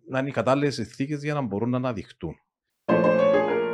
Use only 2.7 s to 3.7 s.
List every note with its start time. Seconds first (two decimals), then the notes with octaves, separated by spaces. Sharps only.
2.88 A#2 F3 A3 C#4 C5
3.04 C5
3.19 C#5
3.33 G#4
3.48 A#4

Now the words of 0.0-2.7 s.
να είναι οι κατάλληλες συνθήκες για να μπορούν να αναδειχτούν.